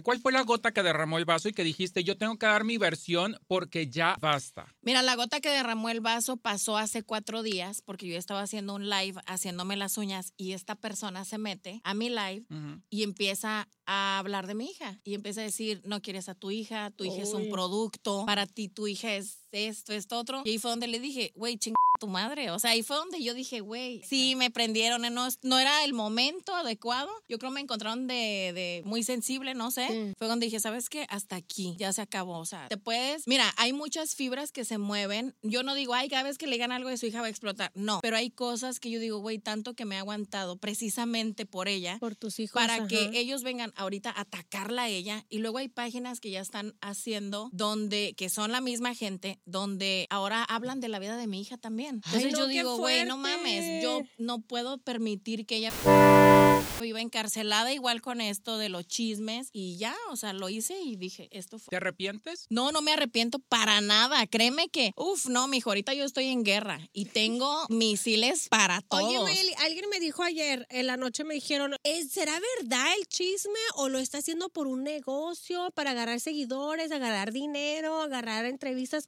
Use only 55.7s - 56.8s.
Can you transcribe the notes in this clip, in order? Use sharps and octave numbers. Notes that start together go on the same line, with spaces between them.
C3 G3 D4 B4